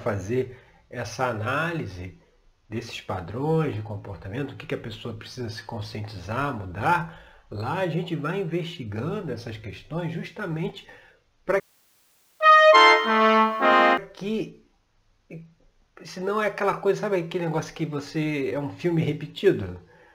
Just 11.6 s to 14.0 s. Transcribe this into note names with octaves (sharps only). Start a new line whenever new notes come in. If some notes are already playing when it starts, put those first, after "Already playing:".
D#5
D#4 F4 A4 C6
A3
G#3 A#3 C4 F4 D#5